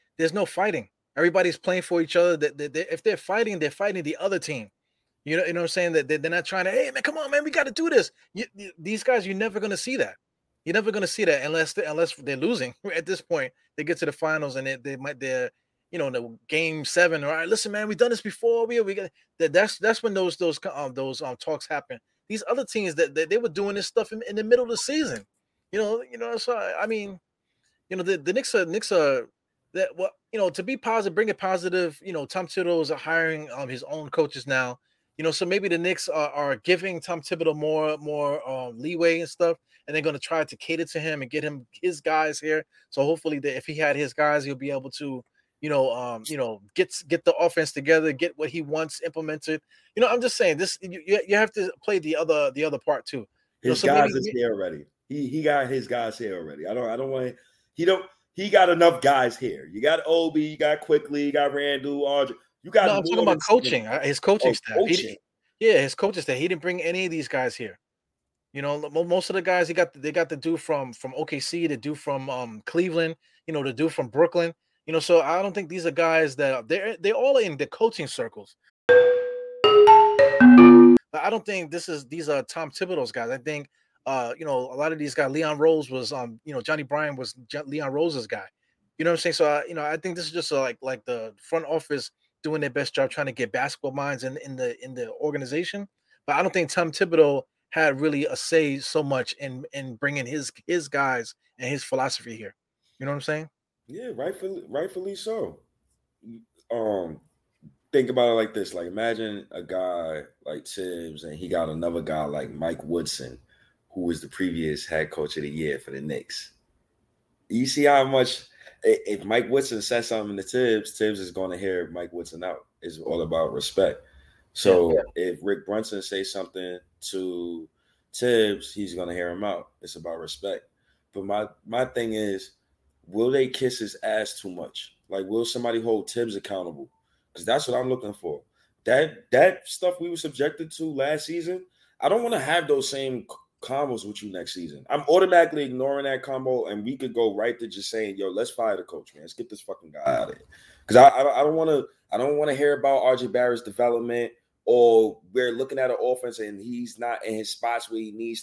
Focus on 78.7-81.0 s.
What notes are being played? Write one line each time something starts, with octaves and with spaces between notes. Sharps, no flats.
B4
G#4
A5
C#5
B3
F4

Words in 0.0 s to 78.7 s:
there's no fighting. Everybody's playing for each other. That if they're fighting, they're fighting the other team. You know, you know what I'm saying? That they, they're not trying to. Hey man, come on, man, we got to do this. You, these guys, you're never gonna see that. You're never gonna see that unless they, unless they're losing. At this point, they get to the finals and they, they might they're you know the game seven. All right, listen, man, we've done this before. We we got that. That's that's when those those um, those um talks happen. These other teams that, that they were doing this stuff in, in the middle of the season. You know, you know. So I mean, you know, the the Knicks are Knicks are that well, you know, to be positive, bring it positive. You know, Tom Thibodeau is hiring um his own coaches now. You know, so maybe the Knicks are, are giving Tom Thibodeau more more um, leeway and stuff, and they're going to try to cater to him and get him his guys here. So hopefully, that if he had his guys, he'll be able to, you know, um, you know, get get the offense together, get what he wants implemented. You know, I'm just saying this. You, you have to play the other the other part too. His know, so guys maybe- is here already. He he got his guys here already. I don't I don't want he don't he got enough guys here. You got Obi, you got Quickley, you got Randle, Audrey. You got No, I'm talking about coaching. His coaching Oh, staff. Coaching. yeah, his coaching staff. He didn't bring any of these guys here. You know, most of the guys he got, they got the dude from from OKC, the dude from um Cleveland, you know, the dude from Brooklyn. You know, so I don't think these are guys that they're they're all in the coaching circles.